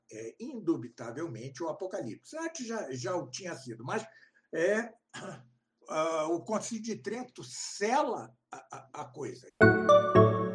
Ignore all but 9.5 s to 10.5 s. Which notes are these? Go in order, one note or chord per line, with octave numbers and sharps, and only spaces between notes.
A2 F#3 A3 F#5
D5
A2 F#3 A3 C#5